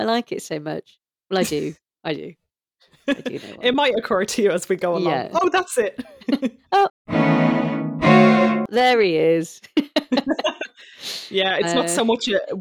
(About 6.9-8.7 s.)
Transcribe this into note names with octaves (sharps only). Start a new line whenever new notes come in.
D#3 E3 A3 B3 C#4
D#3 A3 F4 F#4 C5 C#5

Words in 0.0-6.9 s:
I like it so much. Well, I do. I do. I do know. It might occur to you as we go along. Yeah. Oh, that's it. Oh,